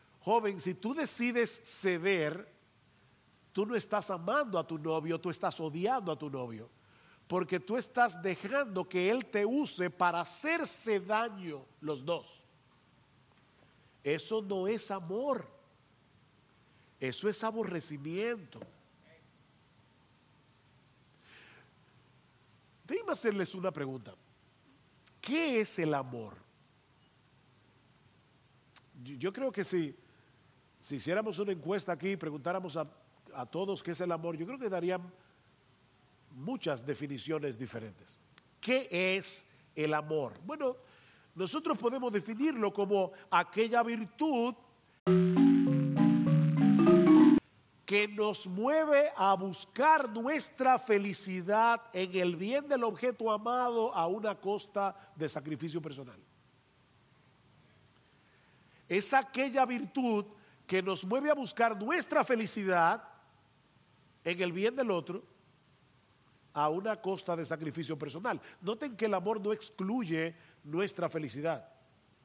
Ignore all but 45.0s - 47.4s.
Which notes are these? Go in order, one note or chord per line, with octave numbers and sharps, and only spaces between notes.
F3 F#4
A#3 C#4
D3
F3 A#3 D4
D#3
G#3 C#4
E4
F#3 F4
D#4
B3 D4